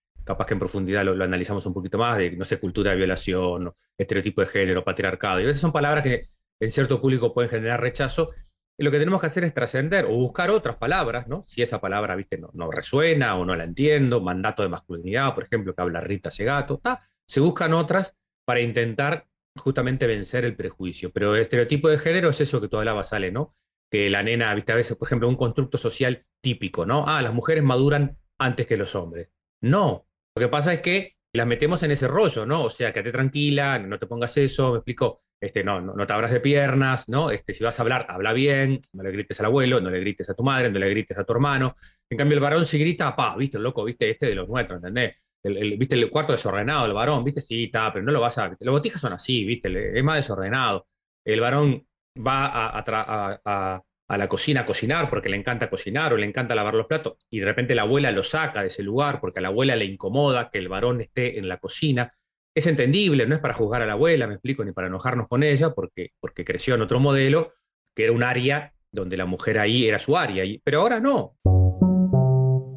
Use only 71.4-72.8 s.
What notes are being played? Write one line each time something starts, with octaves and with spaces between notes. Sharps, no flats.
F#2
F#3
C3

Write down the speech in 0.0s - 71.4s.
capaz que en profundidad lo, analizamos un poquito más, de, no sé, cultura de violación, estereotipo de género, patriarcado. Y a veces son palabras que en cierto público pueden generar rechazo. Lo que tenemos que hacer es trascender o buscar otras palabras, ¿no? Si esa palabra, viste, no, resuena o no la entiendo, mandato de masculinidad, por ejemplo, que habla Rita Segato, se buscan otras para intentar justamente vencer el prejuicio. Pero el estereotipo de género es eso que tú hablabas, sale, ¿no? Que la nena, viste, a veces, por ejemplo, un constructo social típico, ¿no? Ah, las mujeres maduran antes que los hombres. No, lo que pasa es que las metemos en ese rollo, ¿no? O sea, quédate tranquila, no te pongas eso, me explico, este, no, no, te abras de piernas, ¿no? Este, si vas a hablar, habla bien, no le grites al abuelo, no le grites a tu madre, no le grites a tu hermano. En cambio, el varón si grita, pa, viste, loco, viste, este de los nuestros, ¿entendés? El, viste, el cuarto desordenado, el varón, viste, sí, está, pero no lo vas a. Los botijas son así, viste, es más desordenado. El varón va a, a la cocina a cocinar porque le encanta cocinar o le encanta lavar los platos y de repente la abuela lo saca de ese lugar porque a la abuela le incomoda que el varón esté en la cocina. Es entendible, no es para juzgar a la abuela, me explico, ni para enojarnos con ella, porque, porque creció en otro modelo, que era un área donde la mujer ahí era su área, pero ahora no.